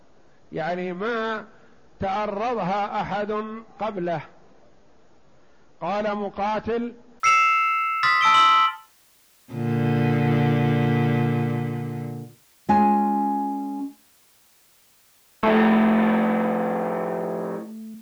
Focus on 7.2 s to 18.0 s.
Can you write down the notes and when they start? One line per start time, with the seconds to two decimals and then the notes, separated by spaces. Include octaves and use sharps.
7.23 E6 C7 C#7 E7 F7
8.03 C6 D#6 F6 A6 B6
8.21 A5 E6 D7 G7
8.34 C6 E6 F#7
9.53 A#2 D3
12.69 G#3 C#4 F4 G#5
15.43 A2 F3 A3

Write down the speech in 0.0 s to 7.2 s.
يعني ما تعرضها أحد قبله. قال مقاتل